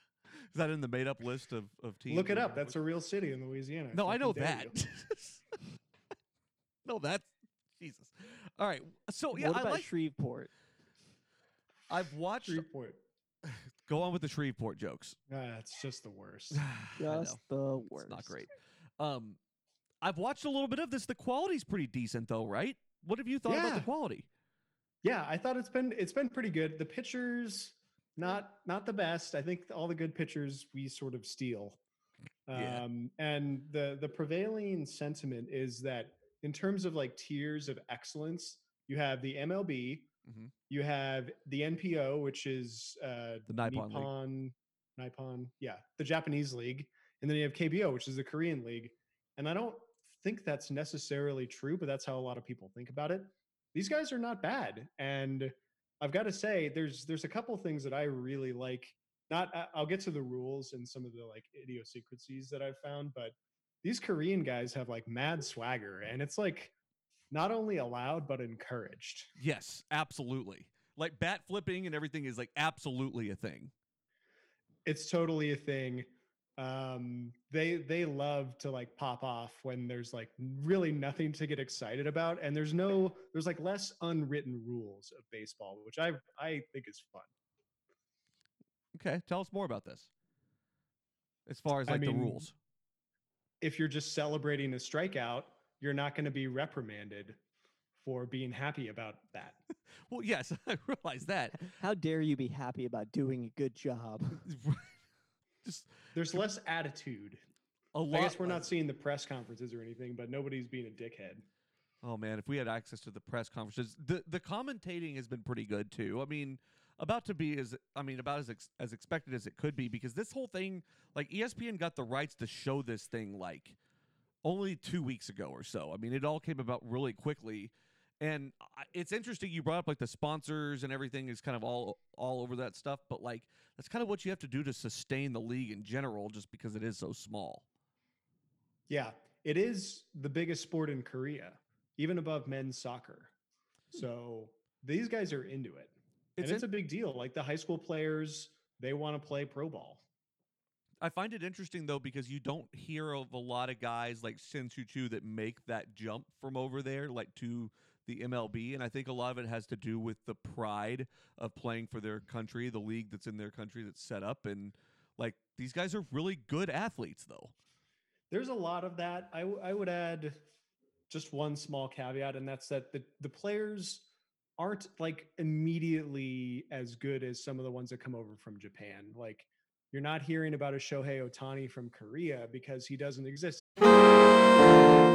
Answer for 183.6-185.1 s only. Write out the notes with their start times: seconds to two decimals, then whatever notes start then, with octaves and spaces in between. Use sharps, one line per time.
183.81 G3 A#3 E4 G#4 C5
184.59 D3 E3 F4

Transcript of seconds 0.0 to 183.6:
Is that in the made up list of, of teams? Look it up. That's a real city in Louisiana. No, I know that. no, that's Jesus. All right. So yeah, what I about like Shreveport? I've watched Shreveport. go on with the Shreveport jokes. Ah, it's just the worst. I. Just the worst. It's not great. Um, I've watched a little bit of this. The quality's pretty decent, though, right? What have you thought about the quality? Yeah, I thought it's been it's been pretty good. The pitchers not not the best. I think all the good pitchers we sort of steal. Yeah. Um and the the prevailing sentiment is that in terms of like tiers of excellence, you have the MLB, Mhm. you have the NPO, which is uh The Nippon. Nippon, Nippon, yeah, the Japanese league, and then you have KBO, which is the Korean league. And I don't think that's necessarily true, but that's how a lot of people think about it. These guys are not bad, and I've got to say, there's there's a couple things that I really like. Not, I'll get to the rules and some of the like idiosyncrasies that I've found, but these Korean guys have like mad swagger, and it's like not only allowed but encouraged. Yes, absolutely. Like bat flipping and everything is like absolutely a thing. it's totally a thing um they they love to like pop off when there's like really nothing to get excited about and there's no there's like less unwritten rules of baseball which i i think is fun Okay, tell us more about this. As far as I like the rules. If you're just celebrating a strikeout you're not going to be reprimanded for being happy about that. Well, yes, I realize that. How dare you be happy about doing a good job? Just There's less attitude. a lot. I guess we're of- not seeing the press conferences or anything, but nobody's being a dickhead. Oh man, if we had access to the press conferences, the the commentating has been pretty good too. I mean, about to be as I mean about as ex, as expected as it could be because this whole thing, like ESPN got the rights to show this thing like only two weeks ago or so. I mean, it all came about really quickly, and it's interesting you brought up like the sponsors and everything is kind of all all over that stuff, but like that's kind of what you have to do to sustain the league in general, just because it is so small. Yeah, it is the biggest sport in Korea, even above men's soccer. So these guys are into it. It's and it's in- a big deal. Like the high school players, they want to play pro ball. I find it interesting though because you don't hear of a lot of guys like Shin-Soo Choo that make that jump from over there like to the MLB and I think a lot of it has to do with the pride of playing for their country, the league that's in their country that's set up and like these guys are really good athletes though. There's a lot of that. I, w- I would add just one small caveat, and that's that the, the players aren't like immediately as good as some of the ones that come over from Japan. Like you're not hearing about a Shohei Ohtani from Korea because he doesn't exist.